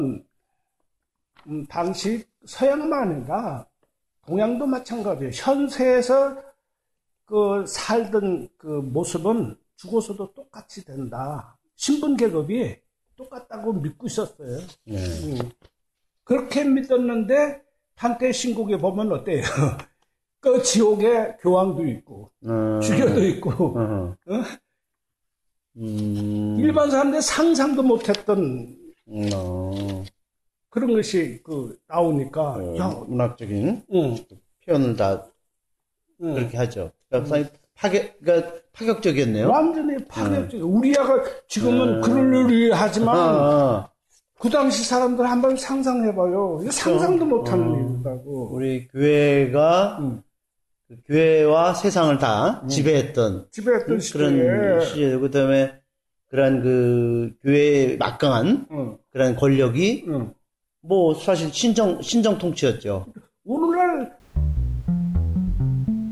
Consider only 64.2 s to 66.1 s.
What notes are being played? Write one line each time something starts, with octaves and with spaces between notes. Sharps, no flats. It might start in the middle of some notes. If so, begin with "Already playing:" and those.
D2
B1
F3
E2
F#3
F1
C3
A3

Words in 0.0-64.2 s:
음, 당시 서양만 아니라 동양도 마찬가지예요. 현세에서 그 살던 그 모습은 죽어서도 똑같이 된다. 신분 계급이 똑같다고 믿고 있었어요. 네. 음. 그렇게 믿었는데 판테 신곡에 보면 어때요? 그 지옥에 교황도 있고 어, 주교도 있고 어허. 어? 음. 일반 사람들 상상도 못했던 음, 어, 그런 것이 그 나오니까 어, 야, 문학적인 응, 표현을 다 응. 그렇게 하죠. 그러니까 상당히 파격, 그러니까 파격적이었네요. 완전히 파격적. 우리 아가 지금은 음. 그럴 일 하지만 아, 그 당시 사람들 한번 상상해봐요. 이거 상상도 못하는 어. 일이라고. 우리 교회가 음. 그 교회와 세상을 다 지배했던 있던 그런 시절, 그 다음에 그런 그 교회의 막강한 응, 그런 권력이 응. 뭐 사실 신정, 신정 통치였죠. 오늘날